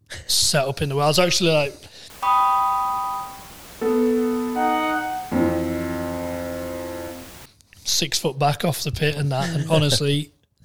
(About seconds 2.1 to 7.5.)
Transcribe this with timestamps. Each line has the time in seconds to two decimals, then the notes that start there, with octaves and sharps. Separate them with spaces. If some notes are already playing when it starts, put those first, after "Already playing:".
2.22 G5 B5 C#6 D#6
3.81 B3 A4
4.57 D#4 F#5
5.31 F2 E3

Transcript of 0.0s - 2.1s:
setup in the world. I was actually like